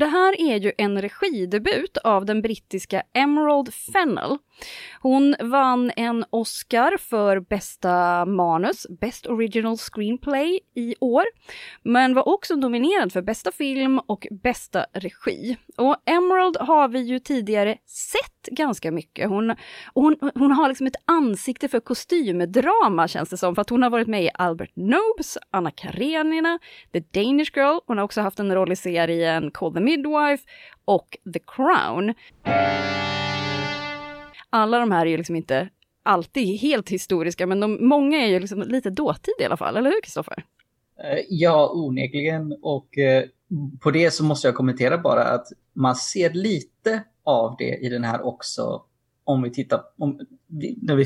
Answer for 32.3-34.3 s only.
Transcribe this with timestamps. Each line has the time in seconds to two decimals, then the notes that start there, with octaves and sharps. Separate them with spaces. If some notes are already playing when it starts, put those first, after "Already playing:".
32.46 G2 C#3 C#4 D4 F#5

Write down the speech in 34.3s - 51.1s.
Alla de här är ju liksom inte alltid helt historiska, men de, många är ju liksom lite dåtid i alla fall, eller hur Kristoffer? Eh, ja, onekligen. Och eh, på det så måste jag kommentera bara att man ser lite av det i den här också. Om vi tittar, om, när vi